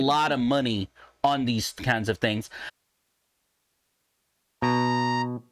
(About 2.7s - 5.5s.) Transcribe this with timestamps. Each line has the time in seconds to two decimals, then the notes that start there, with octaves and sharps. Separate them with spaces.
4.62 B2 A#5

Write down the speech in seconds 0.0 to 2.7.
a lot of money on these kinds of things.